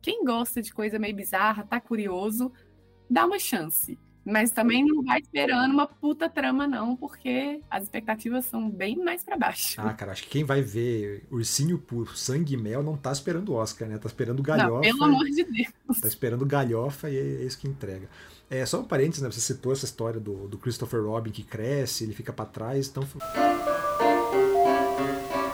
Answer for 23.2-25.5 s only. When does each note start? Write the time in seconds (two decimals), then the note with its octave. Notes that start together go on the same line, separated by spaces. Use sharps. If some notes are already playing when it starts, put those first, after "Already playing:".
Already playing: E5 E6
23.34 A3 D4 F4
23.67 E3 D5 D6
23.84 D5 D6
23.99 A3 D4 F4 A#4 A#5
24.16 A#4 A#5
24.32 C#3 G4 G5
24.55 F5
24.65 G3 C#4 E4
24.98 C#3
25.30 G3 C#4 E4